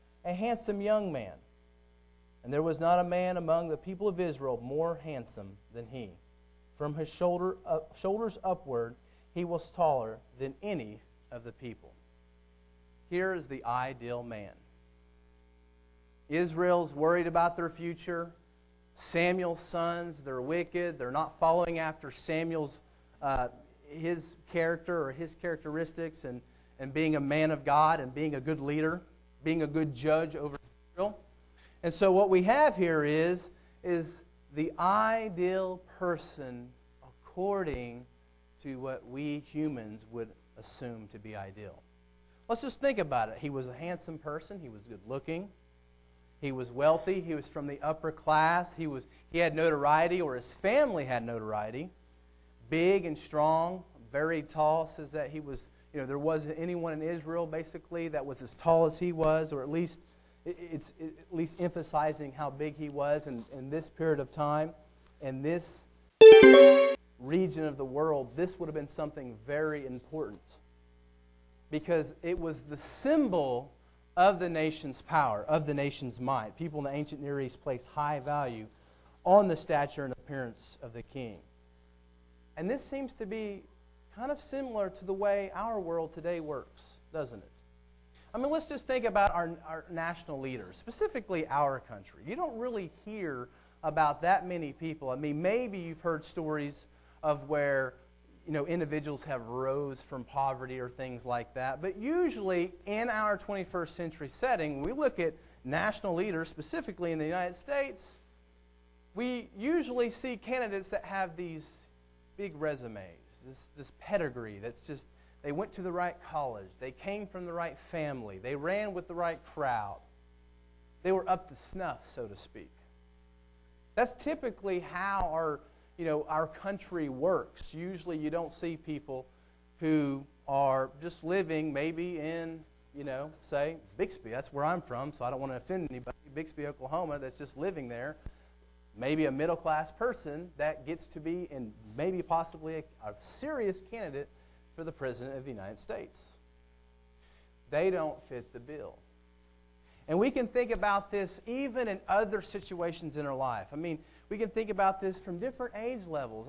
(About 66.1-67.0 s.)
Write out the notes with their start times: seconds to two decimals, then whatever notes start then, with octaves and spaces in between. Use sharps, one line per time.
66.21 A4
66.32 G4
66.43 C4
66.53 C#5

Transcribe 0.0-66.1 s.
a handsome young man. And there was not a man among the people of Israel more handsome than he. From his shoulder up, shoulders upward, he was taller than any of the people. Here is the ideal man. Israel's worried about their future. Samuel's sons, they're wicked. They're not following after Samuel's uh, his character or his characteristics and, and being a man of God and being a good leader, being a good judge over Israel. And so what we have here is, is the ideal person according to what we humans would assume to be ideal. Let's just think about it. He was a handsome person, he was good looking, he was wealthy, he was from the upper class, he, was, he had notoriety, or his family had notoriety. Big and strong, very tall, says that he was, you know, there wasn't anyone in Israel basically that was as tall as he was, or at least it's at least emphasizing how big he was in, in this period of time. In this